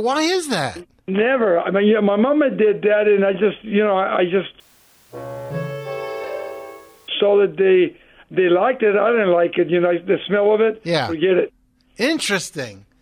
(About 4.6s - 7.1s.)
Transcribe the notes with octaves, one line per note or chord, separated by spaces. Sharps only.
C#2 B2
C#3 E3 A4 C#5
E2 G4 C#5
C5 D5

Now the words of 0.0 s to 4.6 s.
Why is that? Never. I mean, yeah, my mama did that, and I just, you know, I, I just